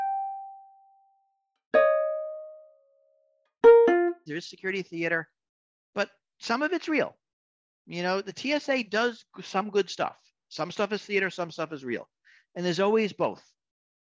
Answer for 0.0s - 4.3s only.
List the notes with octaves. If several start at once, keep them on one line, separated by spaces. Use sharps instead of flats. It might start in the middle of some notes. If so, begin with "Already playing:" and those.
Already playing: G5
C#5 D#5
A#4
F4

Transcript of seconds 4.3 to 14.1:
There is security theater, but some of it's real. You know, the TSA does some good stuff. Some stuff is theater, some stuff is real. And there's always both.